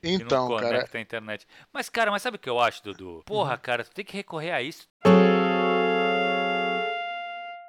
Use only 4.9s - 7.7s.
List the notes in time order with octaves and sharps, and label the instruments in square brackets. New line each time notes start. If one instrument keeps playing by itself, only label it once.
[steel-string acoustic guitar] F#3 C4 F#4 [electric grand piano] G#4 A4 C#5 [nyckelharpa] F5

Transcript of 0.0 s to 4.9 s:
Então, não cara. a internet. Mas, cara, mas sabe o que eu acho, Dudu? Porra, uhum. cara, tu tem que recorrer a isso.